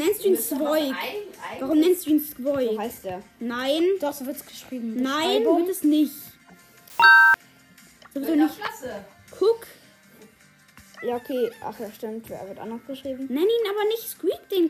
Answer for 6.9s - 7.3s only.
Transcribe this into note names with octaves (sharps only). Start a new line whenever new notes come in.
A#5 E6 G6